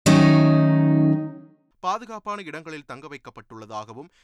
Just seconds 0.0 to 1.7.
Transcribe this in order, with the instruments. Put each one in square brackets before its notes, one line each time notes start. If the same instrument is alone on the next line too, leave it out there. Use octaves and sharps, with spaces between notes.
[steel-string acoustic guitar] D#3 F#3 A3 C#4 D#4